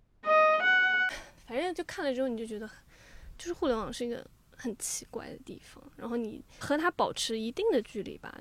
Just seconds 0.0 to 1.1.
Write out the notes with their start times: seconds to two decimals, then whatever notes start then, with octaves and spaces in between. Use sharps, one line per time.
0.25 D#5
0.64 F#5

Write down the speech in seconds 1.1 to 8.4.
反正就看了之后你就觉得，就是互联网是一个很奇怪的地方，然后你和他保持一定的距离吧。